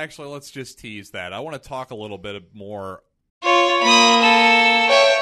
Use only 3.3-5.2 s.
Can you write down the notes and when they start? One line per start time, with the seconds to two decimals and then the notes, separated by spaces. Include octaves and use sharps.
3.44 F4 C#5
3.83 A#3 B5 D#6
4.22 A4 E6
4.89 C#5 E5 G5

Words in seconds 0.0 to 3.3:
Actually, let's just tease that. I want to talk a little bit more